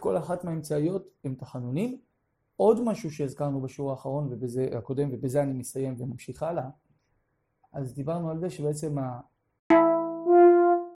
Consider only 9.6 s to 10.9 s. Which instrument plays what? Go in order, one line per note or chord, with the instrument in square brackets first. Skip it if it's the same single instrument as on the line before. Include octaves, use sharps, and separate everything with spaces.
[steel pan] E4
[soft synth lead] F4